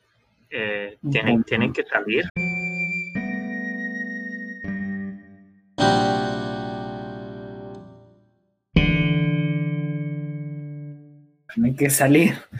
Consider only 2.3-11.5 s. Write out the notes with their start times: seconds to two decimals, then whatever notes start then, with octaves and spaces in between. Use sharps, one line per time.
2.36 F3 F#3 D7
3.15 G3 A3 B3 A#6
4.64 G2 G3
5.78 A#1 C3 G3 C4 F#4 G4
8.76 D3 E3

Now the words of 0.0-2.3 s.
Eh, tienen, que salir.